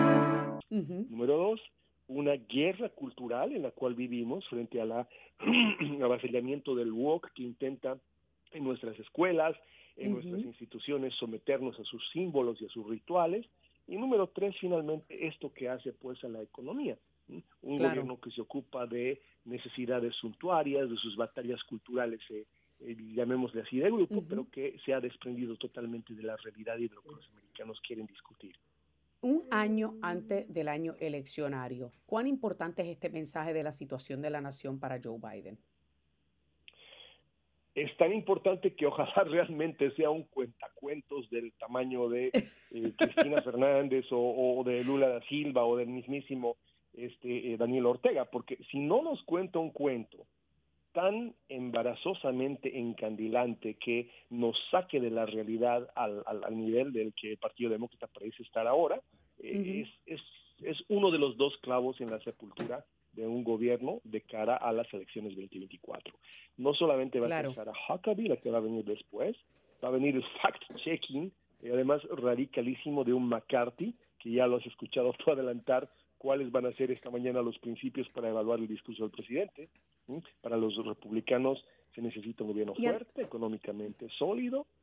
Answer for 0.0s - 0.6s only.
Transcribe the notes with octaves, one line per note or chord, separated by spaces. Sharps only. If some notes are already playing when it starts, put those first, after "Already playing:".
Already playing: D3 A3 C#4 E4